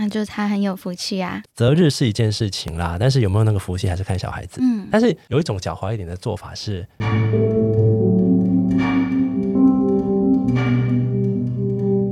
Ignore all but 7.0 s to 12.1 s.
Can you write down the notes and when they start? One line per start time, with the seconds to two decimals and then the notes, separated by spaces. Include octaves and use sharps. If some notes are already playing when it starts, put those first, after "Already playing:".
Already playing: A2
7.12 A2
7.33 A3
7.56 A2
7.77 A2
8.00 F#3
8.22 C4
8.45 C4
8.66 C4
8.88 C4
9.11 C4
9.33 G3
9.55 C4
9.78 G3
10.00 G3
10.22 C4
10.44 B2
10.66 B2
10.88 B2
11.10 G3
11.32 B2
11.55 G3
11.77 G3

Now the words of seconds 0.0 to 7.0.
那就是他很有福气啊。择日是一件事情啦，但是有没有那个福气还是看小孩子。嗯，但是有一种狡猾一点的做法是，